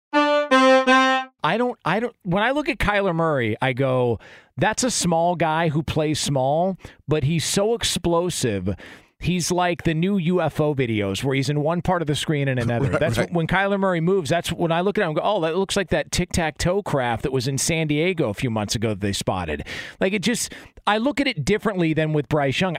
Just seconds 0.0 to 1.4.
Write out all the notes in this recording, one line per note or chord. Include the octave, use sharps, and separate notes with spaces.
D4
C4
C4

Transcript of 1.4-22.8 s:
I don't I don't when I look at Kyler Murray, I go, "That's a small guy who plays small, but he's so explosive He's like the new UFO videos where he's in one part of the screen and another. right, that's right. when Kyler Murray moves. That's when I look at him and go, oh, that looks like that tic tac toe craft that was in San Diego a few months ago that they spotted. Like it just, I look at it differently than with Bryce Young.